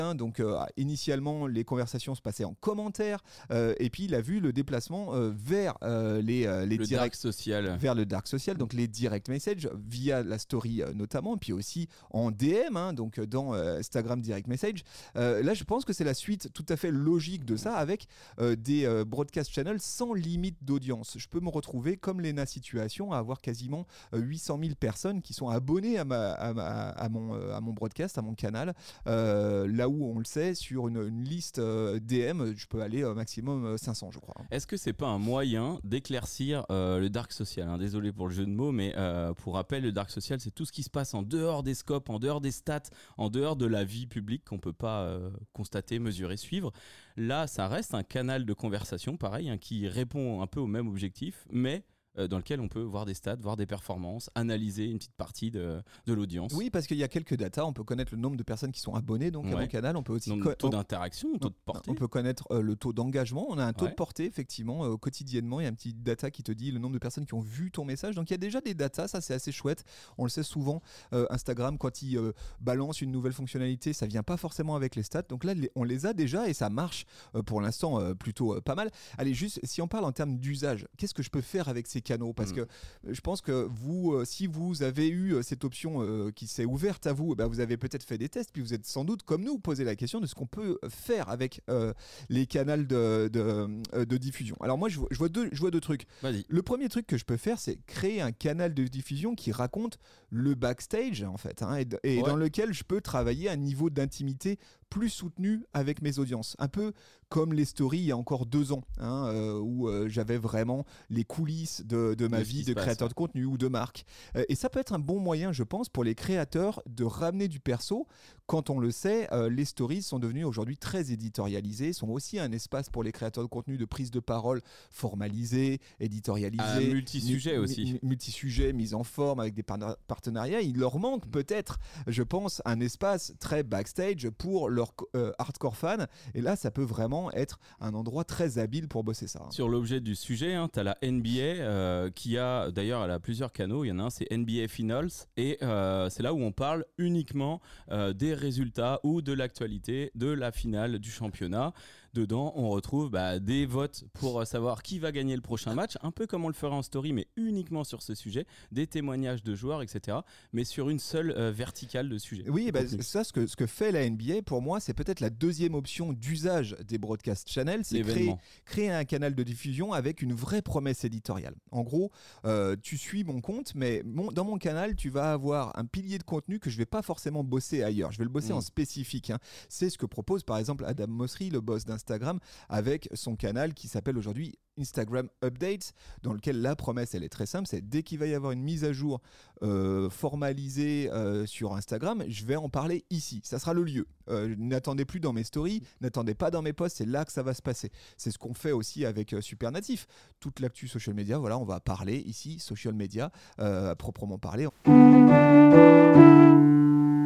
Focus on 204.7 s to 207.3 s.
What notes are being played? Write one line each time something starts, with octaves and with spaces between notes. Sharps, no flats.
D3 B3
D3 D4
E3 D4
D3 E4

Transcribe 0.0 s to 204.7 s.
Hein. donc, initialement, les conversations se passaient en commentaire, et puis la vu le déplacement euh, vers euh, les, euh, les le dark social. vers le dark social, donc les direct messages via la story notamment, puis aussi en DM, hein, donc dans Instagram direct message. là, je pense que c'est la suite tout à fait logique de ça, avec des broadcast channels sans limite d'audience. Je peux me retrouver comme Lena Situation à avoir quasiment 800 000 personnes qui sont abonnées à, ma, à, mon, à mon broadcast, à mon canal. là où on le sait, sur une, liste DM, je peux aller au maximum 500 je crois. Est-ce que c'est pas un moyen d'éclaircir euh, le dark social hein? Désolé pour le jeu de mots, mais euh, pour rappel, le dark social, c'est tout ce qui se passe en dehors des scopes, en dehors des stats, en dehors de la vie publique qu'on peut pas euh, constater, mesurer, suivre. Là, ça reste un canal de conversation, pareil, hein, qui répond un peu au même objectif, mais euh, dans lequel on peut voir des stats, voir des performances, analyser une petite partie de, de l'audience. Oui, parce qu'il y a quelques datas. On peut connaître le nombre de personnes qui sont abonnées donc, à mon canal. On peut aussi le taux d'interaction, le taux de portée. On peut connaître euh, le taux d'engagement. On a un taux de portée, effectivement, euh, quotidiennement. Il y a un petit data qui te dit le nombre de personnes qui ont vu ton message. Donc il y a déjà des datas. Ça, c'est assez chouette. On le sait souvent. Instagram, quand il balance une nouvelle fonctionnalité, ça vient pas forcément avec les stats. Donc là, on les a déjà et ça marche pour l'instant plutôt pas mal. Allez, juste si on parle en termes d'usage, qu'est-ce que je peux faire avec ces canaux Parce mm. que je pense que vous, euh, si vous avez eu euh, cette option euh, qui s'est ouverte à vous, bah, vous avez peut-être fait des tests, puis vous êtes sans doute, comme nous, posé la question de ce qu'on peut faire avec les canaux de, de, diffusion. Alors moi, je, vois, deux, je vois deux trucs. Le premier truc que je peux faire, c'est créer un canal de diffusion qui raconte le backstage, en fait, hein, et, dans lequel je peux travailler un niveau d'intimité plus soutenu avec mes audiences. Un peu comme les stories il y a encore deux ans, hein, où j'avais vraiment les coulisses de, de ma vie de créateur de contenu ou de marque. Euh, et ça peut être un bon moyen, je pense, pour les créateurs de ramener du perso. Quand on le sait, euh, les stories sont devenues aujourd'hui très éditorialisées, sont aussi un espace pour les créateurs de contenu de prise de parole formalisé, éditorialisé. Un multi-sujet aussi. Multi-sujet, mise en forme avec des partenariats. Il leur manque mm. peut-être, je pense, un espace très backstage pour leurs euh, hardcore fans. Et là, ça peut vraiment être un endroit très habile pour bosser ça. Sur l'objet du sujet, hein, tu as la NBA qui a d'ailleurs elle a plusieurs canaux. Il y en a un, c'est NBA Finals, et euh, c'est là où on parle uniquement euh, des résultats ou de l'actualité de la finale du championnat. Dedans, on retrouve bah, des votes pour savoir qui va gagner le prochain match, un peu comme on le ferait en story, mais uniquement sur ce sujet, des témoignages de joueurs, etc. Mais sur une seule euh, verticale de sujet. Oui, bah, ça, ce que, ce que fait la NBA, pour moi, c'est peut-être la deuxième option d'usage des broadcast channels, c'est créer, créer un canal de diffusion avec une vraie promesse éditoriale. En gros, euh, tu suis mon compte, mais dans mon canal, tu vas avoir un pilier de contenu que je vais pas forcément bosser ailleurs. Je vais le bosser en mm. spécifique. Hein. C'est ce que propose par exemple Adam Mosseri, le boss d'Instagram, avec son canal qui s'appelle aujourd'hui Instagram Updates, dans lequel la promesse, elle est très simple, c'est dès qu'il va y avoir une mise à jour euh, formalisée euh, sur Instagram, je vais en parler ici. Ça sera le lieu. Euh, n'attendez plus dans mes stories, n'attendez pas dans mes posts, c'est là que ça va se passer. C'est ce qu'on fait aussi avec Supernatif. Toute l'actu social media, voilà, on va parler ici, social media, à proprement parler, on